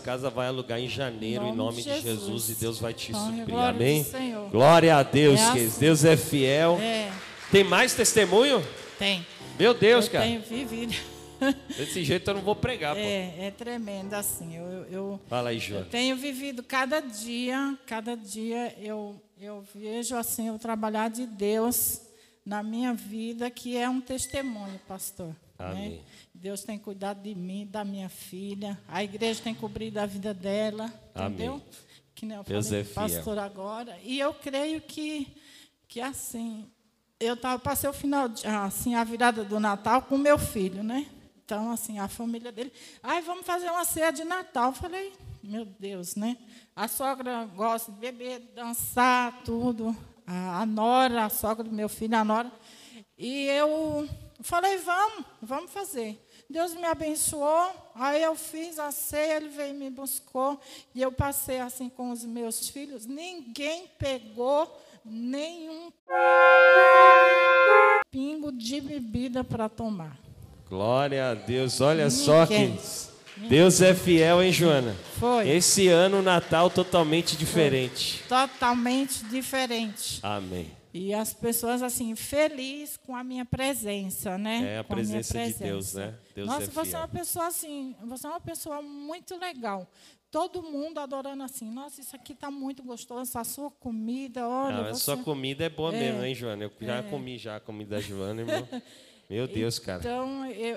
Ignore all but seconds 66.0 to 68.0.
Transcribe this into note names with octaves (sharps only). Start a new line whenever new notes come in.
F4 C5 F#5 G#5
F#4 G6
C6
G#4 A4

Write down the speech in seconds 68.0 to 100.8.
pingo de bebida para tomar. Glória a Deus. Olha só, Ninguém. Deus é fiel, hein, Joana? Foi. Esse ano, o Natal totalmente diferente. Totalmente diferente. Amém. E as pessoas assim felizes com a minha presença, né? É a Com minha presença de Deus, né? Deus Nossa, é você é uma pessoa assim, você é uma pessoa muito legal. Todo mundo adorando assim. Nossa, isso aqui está muito gostoso, a sua comida, olha. Ah, mas você... sua comida é boa É. mesmo, hein, Joana? Eu já comi já a comida da Joana, irmão. Meu Deus, cara. Então, eu,